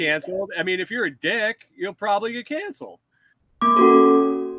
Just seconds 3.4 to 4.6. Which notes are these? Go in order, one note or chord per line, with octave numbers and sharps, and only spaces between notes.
A#3 D6
C#4 F#4 A4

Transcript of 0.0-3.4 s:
canceled. I mean if you're a dick you'll probably get canceled